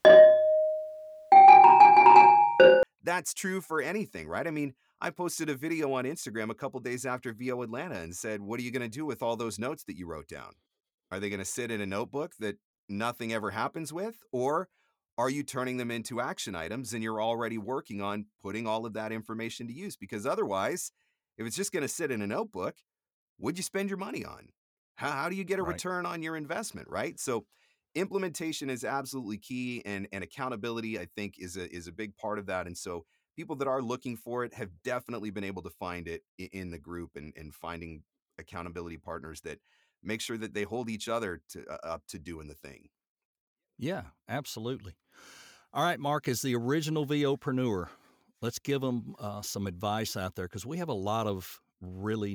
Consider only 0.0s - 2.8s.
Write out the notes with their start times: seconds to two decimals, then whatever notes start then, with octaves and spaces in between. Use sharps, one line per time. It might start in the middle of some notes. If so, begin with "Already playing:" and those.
0.05 D#5
1.32 G5
1.48 G#5
1.64 A#5
1.80 G#5
1.97 G#5
2.06 A#5
2.16 G#5
2.60 C5